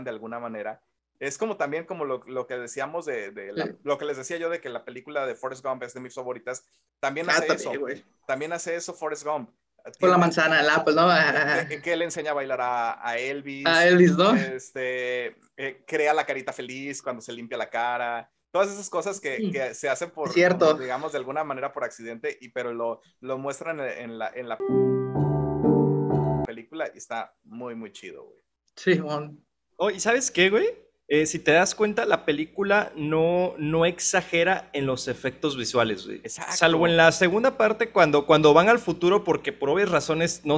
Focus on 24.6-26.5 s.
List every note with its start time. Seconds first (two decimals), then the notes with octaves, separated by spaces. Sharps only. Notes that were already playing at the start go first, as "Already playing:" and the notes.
Already playing: G4
24.69 C3 G3
25.15 D2
25.63 D3 G3 A#3
26.10 D2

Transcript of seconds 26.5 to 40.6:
película y está muy, muy chido, güey. Sí, Juan. Oh, ¿y sabes qué, güey? Eh, si te das cuenta, la película no, no exagera en los efectos visuales, güey. Salvo en la segunda parte, cuando, cuando van al futuro, porque por obvias razones no